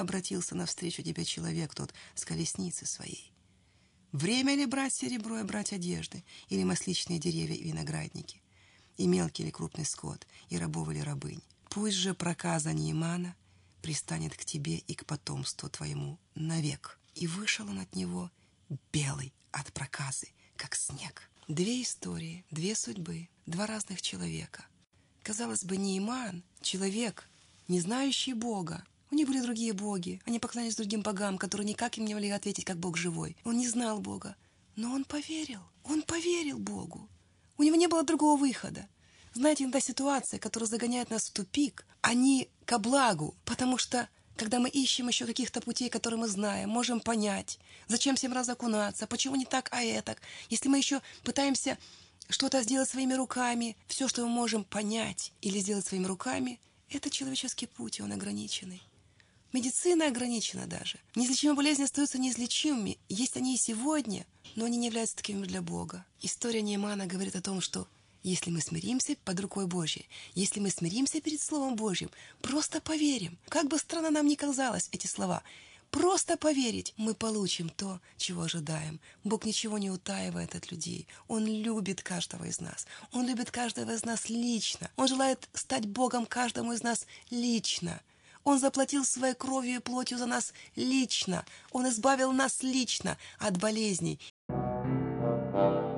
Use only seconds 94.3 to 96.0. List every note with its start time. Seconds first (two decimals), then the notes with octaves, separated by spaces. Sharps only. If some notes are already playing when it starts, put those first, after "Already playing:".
94.49 C2 B2
94.84 C3 E3 A3
95.19 C2 A#2
95.54 G2 C3 E3 A3